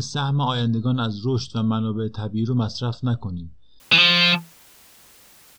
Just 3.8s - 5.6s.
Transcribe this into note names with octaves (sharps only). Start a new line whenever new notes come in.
E3
F3